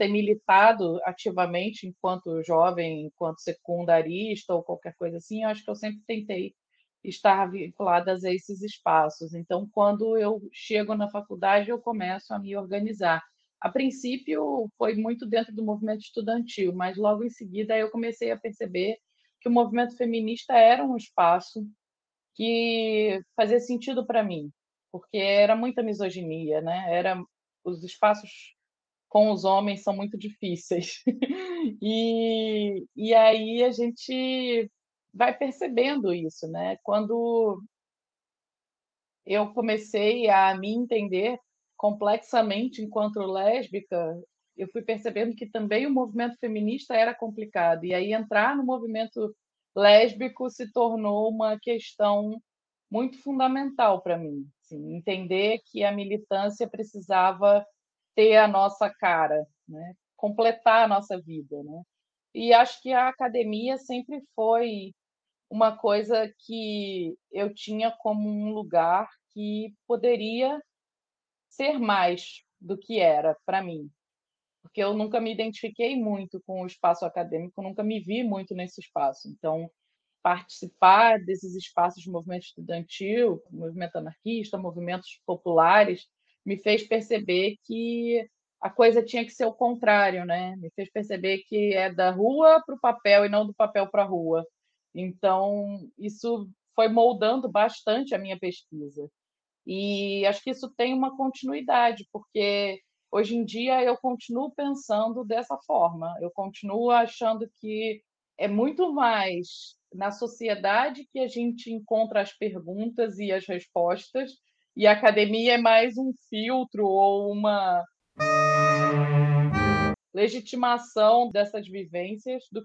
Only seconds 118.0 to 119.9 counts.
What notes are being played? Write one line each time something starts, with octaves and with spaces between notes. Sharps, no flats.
D3 D#5
D#2 G#2 G4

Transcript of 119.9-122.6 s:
legitimação dessas vivências do